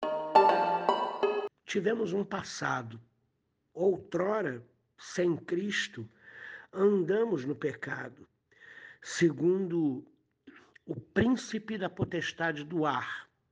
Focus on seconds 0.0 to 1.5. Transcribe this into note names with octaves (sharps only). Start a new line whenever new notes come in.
D#3
G3 A5
F3
B5
G#4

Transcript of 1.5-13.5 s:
tivemos um passado. Outrora, sem Cristo, andamos no pecado, segundo o príncipe da potestade do ar,